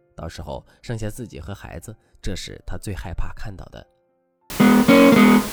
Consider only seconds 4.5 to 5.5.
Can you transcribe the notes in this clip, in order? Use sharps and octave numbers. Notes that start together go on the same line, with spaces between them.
G#3 B3
A#3 C#4
A#3
G#3 B3